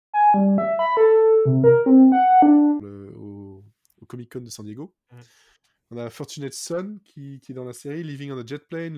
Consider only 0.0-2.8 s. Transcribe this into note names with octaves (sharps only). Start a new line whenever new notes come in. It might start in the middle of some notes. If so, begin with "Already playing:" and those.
G#5
G3
E5
B5
A4
A4
C3
A#4
C4
F#5
D4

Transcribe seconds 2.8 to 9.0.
le, au, au Comic Con de San Diego. Mm. On a Fortunate Son qui, qui, est dans la série, Living on a Jet Plane,